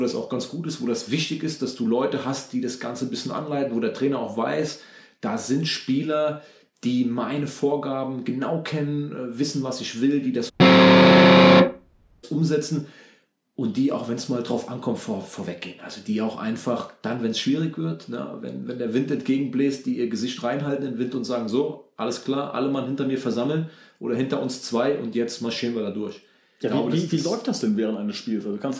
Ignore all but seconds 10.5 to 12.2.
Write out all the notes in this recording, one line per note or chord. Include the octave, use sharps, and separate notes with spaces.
F#3 C4